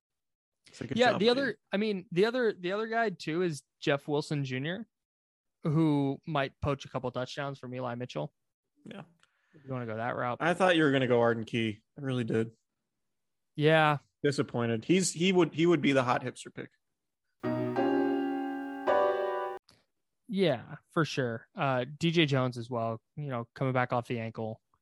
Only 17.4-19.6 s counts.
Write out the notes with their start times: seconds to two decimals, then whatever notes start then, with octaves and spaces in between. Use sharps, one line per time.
17.43 B2 D#4
17.76 C#4 F4 G4
18.87 F#4 G4 B4 C#5 D5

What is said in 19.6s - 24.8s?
yeah for sure uh dj jones as well you know coming back off the ankle